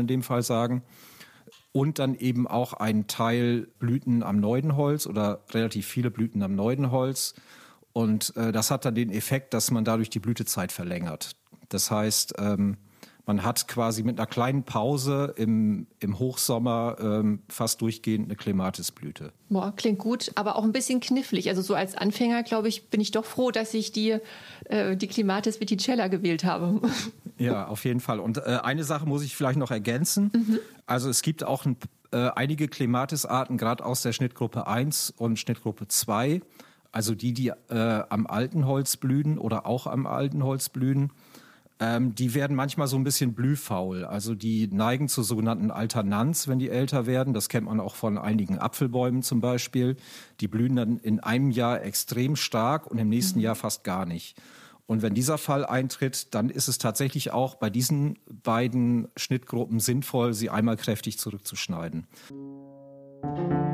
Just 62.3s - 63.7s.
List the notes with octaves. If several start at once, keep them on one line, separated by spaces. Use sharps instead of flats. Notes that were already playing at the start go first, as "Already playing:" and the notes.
Already playing: C#3
D3
F3
D3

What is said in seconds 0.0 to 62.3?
in dem Fall sagen. Und dann eben auch einen Teil Blüten am Neudenholz oder relativ viele Blüten am Neudenholz. Und äh, das hat dann den Effekt, dass man dadurch die Blütezeit verlängert. Das heißt, ähm, man hat quasi mit einer kleinen Pause im, im Hochsommer ähm, fast durchgehend eine Klematisblüte. Boah, klingt gut, aber auch ein bisschen knifflig. Also so als Anfänger, glaube ich, bin ich doch froh, dass ich die, äh, die Clematis viticella gewählt habe. Ja, auf jeden Fall. Und äh, eine Sache muss ich vielleicht noch ergänzen. Mhm. Also es gibt auch ein, äh, einige Klematisarten, gerade aus der Schnittgruppe 1 und Schnittgruppe 2, also die, die äh, am alten Holz blühen oder auch am alten Holz blühen ähm, die werden manchmal so ein bisschen blühfaul. Also die neigen zur sogenannten Alternanz, wenn die älter werden. Das kennt man auch von einigen Apfelbäumen zum Beispiel. Die blühen dann in einem Jahr extrem stark und im nächsten mhm. Jahr fast gar nicht. Und wenn dieser Fall eintritt, dann ist es tatsächlich auch bei diesen beiden Schnittgruppen sinnvoll, sie einmal kräftig zurückzuschneiden.